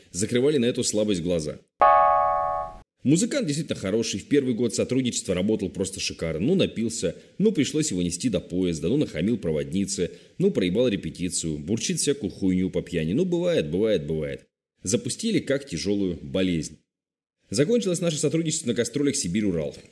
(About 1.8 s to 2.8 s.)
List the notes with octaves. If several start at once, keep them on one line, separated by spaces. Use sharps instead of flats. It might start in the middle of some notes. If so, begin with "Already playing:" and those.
D5 E5 F#5 G#5 C#6 D#6